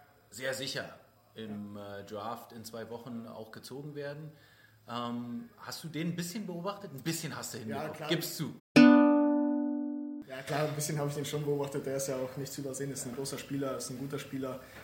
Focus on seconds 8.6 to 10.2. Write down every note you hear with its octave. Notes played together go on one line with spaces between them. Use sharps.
B3 D4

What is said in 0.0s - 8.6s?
sehr sicher im äh, Draft in zwei Wochen auch gezogen werden. Ähm, hast du den ein bisschen beobachtet? Ein bisschen hast du hingeguckt, gibst zu.